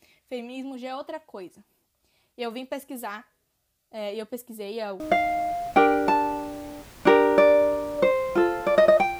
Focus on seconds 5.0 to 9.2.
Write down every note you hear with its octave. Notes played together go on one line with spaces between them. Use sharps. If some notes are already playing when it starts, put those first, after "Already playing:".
Already playing: D#4
F5
D4 G4 A#4 G5
A5
D4 G4 A#4
D5
C5
F4 A4
D5
D#5
D#5
G5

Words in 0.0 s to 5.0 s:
Feminismo já é outra coisa. Eu vim pesquisar, é, eu pesquisei